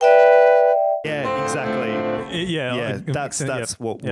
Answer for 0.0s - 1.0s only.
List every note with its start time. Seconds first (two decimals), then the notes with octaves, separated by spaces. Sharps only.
0.01 B4 D5 E5 G5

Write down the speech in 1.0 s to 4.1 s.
Yeah, exactly. Yeah, Yeah, it- it makes that's sense, that's yep, what yep.